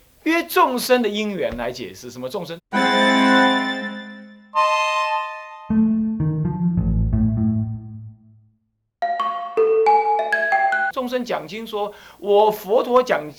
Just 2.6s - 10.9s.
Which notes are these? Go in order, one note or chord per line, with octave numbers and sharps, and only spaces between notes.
G#3 C4 E4 F#5 G5 A6
D#5 A5 C6
A3
D#3
F3
A1
A2
A2
F5
C#6
A4
G#5
E5
G#6
G5
F#6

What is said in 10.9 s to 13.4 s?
众生讲经说，我佛陀讲